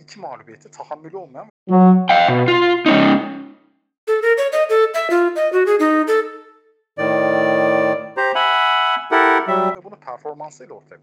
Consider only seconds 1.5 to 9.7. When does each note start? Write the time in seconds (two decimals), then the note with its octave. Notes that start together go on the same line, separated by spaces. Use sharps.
1.70 F#3
2.09 F5 G5
2.28 B2
2.48 F4
2.86 G#3 C#4 D#4
4.08 A4
4.22 A#4
4.37 C#5
4.52 D#5
4.69 A4
4.94 E5
5.10 F4
5.36 D#5
5.53 F#4
5.66 G#4
5.80 D#4
6.08 A4
6.98 A2 D#3 D5
8.17 G4 C5 A#5
8.35 E5 F#5 G#5 B5
9.11 E4 G4 A4 A#4 F#5
9.47 F#3 G3 E5